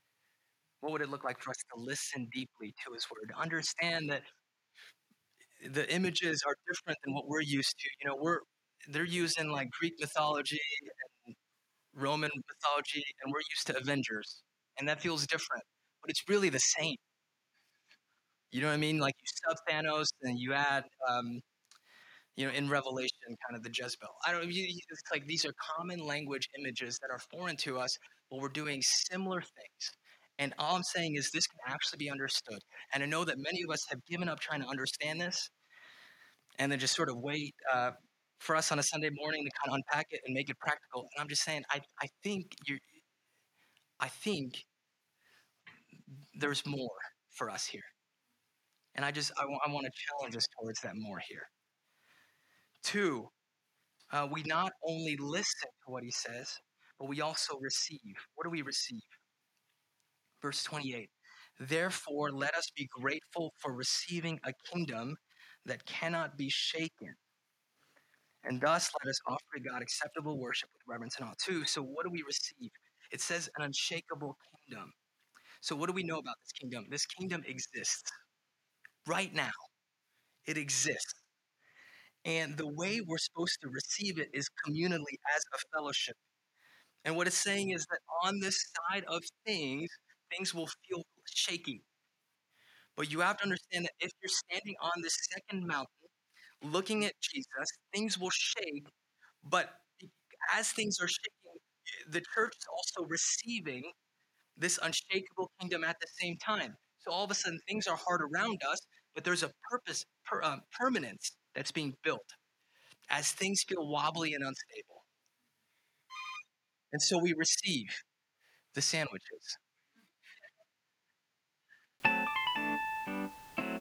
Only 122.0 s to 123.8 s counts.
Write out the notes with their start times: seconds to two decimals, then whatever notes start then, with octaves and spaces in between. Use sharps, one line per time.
122.05 F#3 A3 C4 A5
122.27 D6
122.36 C6
122.47 B5
122.55 E3 A3 D4 A5
123.07 G3 B3 D4
123.58 F#3 A3 C4 E4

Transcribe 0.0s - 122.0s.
What would it look like for us to listen deeply to his word, to understand that the images are different than what we're used to. You know, we're they're using like Greek mythology and Roman mythology, and we're used to Avengers, and that feels different, but it's really the same. You know what I mean? Like you sub Thanos and you add, um, you know, in Revelation, kind of the Jezebel. I don't. It's like these are common language images that are foreign to us, but we're doing similar things. And all I'm saying is this can actually be understood. And I know that many of us have given up trying to understand this and then just sort of wait uh, for us on a Sunday morning to kind of unpack it and make it practical. And I'm just saying, I, I think you I think there's more for us here. And I just, I, w- I want to challenge us towards that more here. Two, uh, we not only listen to what he says, but we also receive. What do we receive? Verse 28 Therefore, let us be grateful for receiving a kingdom that cannot be shaken. And thus, let us offer to God acceptable worship with reverence and awe. Too. So, what do we receive? It says an unshakable kingdom. So, what do we know about this kingdom? This kingdom exists right now, it exists. And the way we're supposed to receive it is communally as a fellowship. And what it's saying is that on this side of things, things will feel shaky. But you have to understand that if you're standing on this second mountain, looking at Jesus, things will shake. But as things are shaking, the church is also receiving this unshakable kingdom at the same time. So all of a sudden, things are hard around us, but there's a purpose, per, um, permanence that's being built as things feel wobbly and unstable. And so we receive the sandwiches.